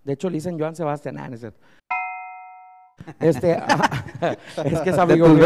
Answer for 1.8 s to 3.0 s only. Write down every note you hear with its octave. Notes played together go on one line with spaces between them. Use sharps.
F#5 A#5 B5 E6 C7 D#7